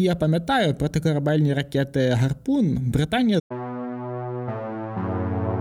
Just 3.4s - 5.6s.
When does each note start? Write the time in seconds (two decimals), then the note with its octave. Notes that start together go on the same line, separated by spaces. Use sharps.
3.50 B2
4.47 A2
4.96 F#2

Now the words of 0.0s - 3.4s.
я пам'ятаю, протикорабельні ракети Гарпун Британія